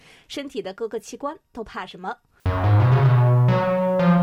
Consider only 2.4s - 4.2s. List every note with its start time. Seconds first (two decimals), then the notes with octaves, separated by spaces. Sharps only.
2.46 F#2
2.64 G#2
2.80 B2
2.92 C#3
3.03 B2
3.48 F#3
3.99 F3